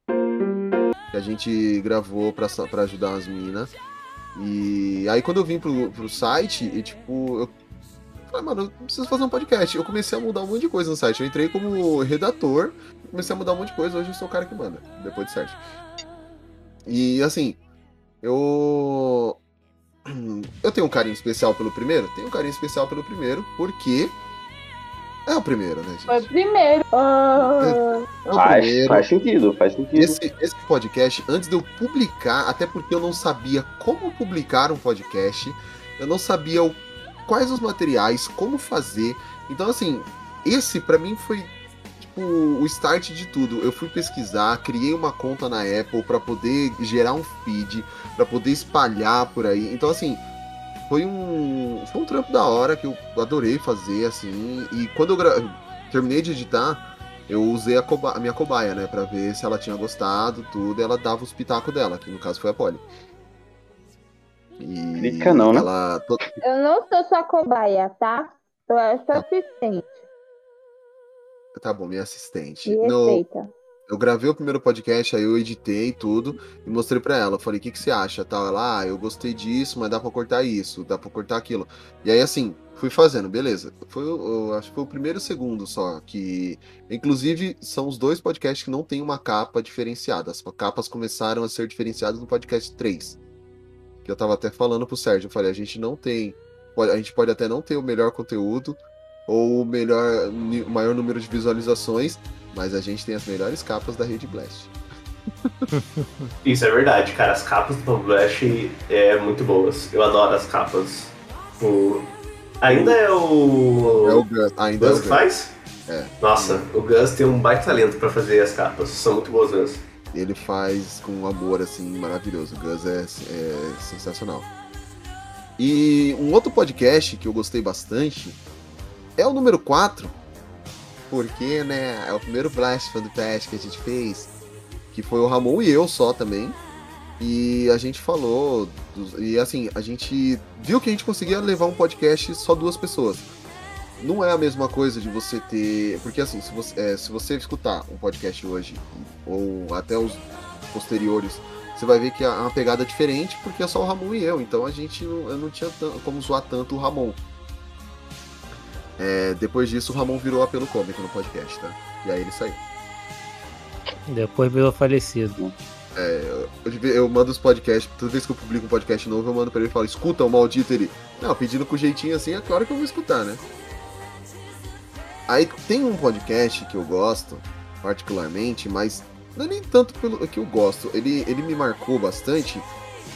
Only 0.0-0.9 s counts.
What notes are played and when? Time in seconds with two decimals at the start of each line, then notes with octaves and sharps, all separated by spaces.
0.08 A#3 F4 C5
0.40 G3
0.72 A#3 F4 C5